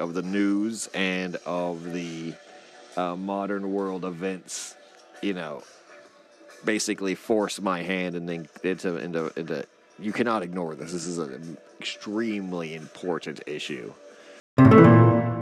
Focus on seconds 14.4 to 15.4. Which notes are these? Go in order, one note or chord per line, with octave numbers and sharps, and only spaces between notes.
C3
A2
A3
E3
A#2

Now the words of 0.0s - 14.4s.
of the news and of the uh, modern world events, you know, basically force my hand and then into into into. You cannot ignore this. This is an extremely important issue.